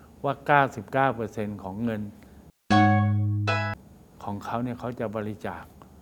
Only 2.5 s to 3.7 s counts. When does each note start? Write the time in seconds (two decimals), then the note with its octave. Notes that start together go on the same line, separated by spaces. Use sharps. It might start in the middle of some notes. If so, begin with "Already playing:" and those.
2.70 G#2 C#5 F#5 C#6
3.47 B4 E5 G#5